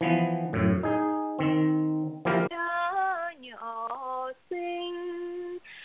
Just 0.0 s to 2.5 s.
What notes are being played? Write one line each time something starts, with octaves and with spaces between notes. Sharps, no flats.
E3 F3 B3
F#2 A2
D#4 G#4
D#3 C4
F3 A#3 E4 G4 A#4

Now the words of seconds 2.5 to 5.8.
đá nhỏ xinh.